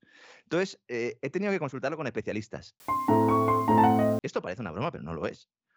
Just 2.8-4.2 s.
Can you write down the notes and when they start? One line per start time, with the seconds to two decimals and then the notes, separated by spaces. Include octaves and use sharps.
2.88 C6
3.08 A2 A3 C4 A#5
3.29 C#6
3.48 C6
3.68 A2 A3 C4 A#5
3.78 A5
3.83 F#5
3.99 D#5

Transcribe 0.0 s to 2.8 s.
Entonces, eh, he tenido que consultarlo con especialistas.